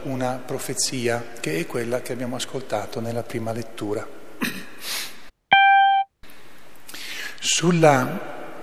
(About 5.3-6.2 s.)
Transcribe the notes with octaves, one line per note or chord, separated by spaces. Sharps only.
G5